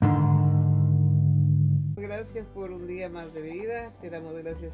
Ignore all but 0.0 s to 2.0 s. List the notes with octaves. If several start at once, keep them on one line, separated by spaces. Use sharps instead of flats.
G#2 D3 D#3